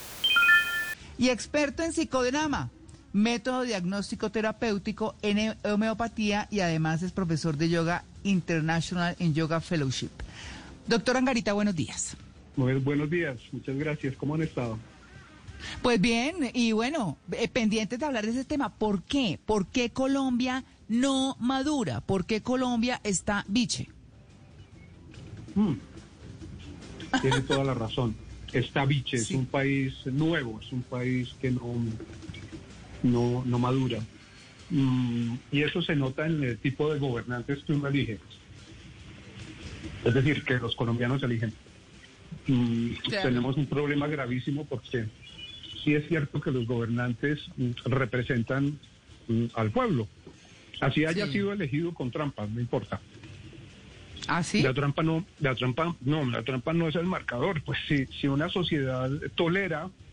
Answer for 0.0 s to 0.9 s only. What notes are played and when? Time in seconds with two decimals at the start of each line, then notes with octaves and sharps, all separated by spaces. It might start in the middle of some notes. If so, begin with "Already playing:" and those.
0.24 G7
0.30 D#7
0.36 F6
0.42 D#7
0.48 A6